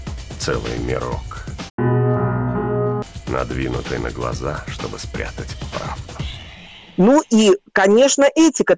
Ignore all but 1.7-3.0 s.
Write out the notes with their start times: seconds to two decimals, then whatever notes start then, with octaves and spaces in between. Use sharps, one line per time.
1.78 B2 G#3
2.16 B1
2.55 B2 G#3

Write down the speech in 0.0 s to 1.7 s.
Целый мирок,